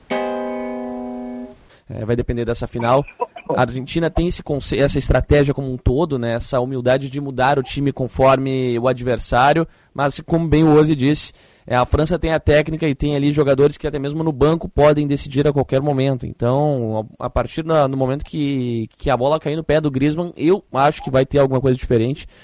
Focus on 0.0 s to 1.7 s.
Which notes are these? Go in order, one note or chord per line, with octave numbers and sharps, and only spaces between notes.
B3 G4 C5 D#5 G#5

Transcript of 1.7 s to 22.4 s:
É, vai depender dessa final. A Argentina tem esse conce- essa estratégia como um todo, né? essa humildade de mudar o time conforme o adversário. Mas, como bem o Ozzy disse, é, a França tem a técnica e tem ali jogadores que até mesmo no banco podem decidir a qualquer momento. Então, a partir da- do momento que, que a bola cair no pé do Griezmann, eu acho que vai ter alguma coisa diferente.